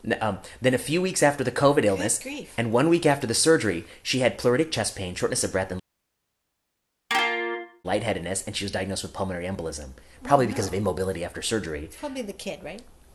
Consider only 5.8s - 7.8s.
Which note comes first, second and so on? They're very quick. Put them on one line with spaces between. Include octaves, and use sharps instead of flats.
A#3 G4 F4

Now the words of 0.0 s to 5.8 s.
Um, then a few weeks after the COVID illness, grief. and one week after the surgery, she had pleuritic chest pain, shortness of breath, and